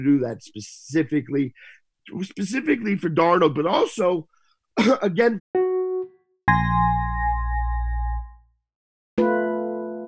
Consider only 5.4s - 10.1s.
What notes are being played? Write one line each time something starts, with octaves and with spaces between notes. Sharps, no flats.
F#4
A#1 G#5 C6 A#6
A3 F4 B4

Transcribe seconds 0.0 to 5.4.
do that specifically, specifically for Darnold, but also again